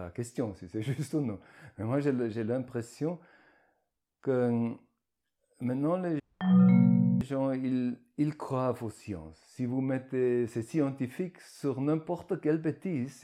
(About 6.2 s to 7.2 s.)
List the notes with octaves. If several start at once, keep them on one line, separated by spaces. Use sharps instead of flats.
F#3
B2
C#3
A#3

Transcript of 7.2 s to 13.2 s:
gens, ils, ils croient aux sciences. Si vous mettez ces scientifiques sur n'importe quelle bêtise,